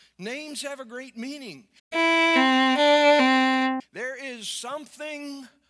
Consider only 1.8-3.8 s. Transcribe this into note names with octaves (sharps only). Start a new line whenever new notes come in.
E4
C4
D4
C4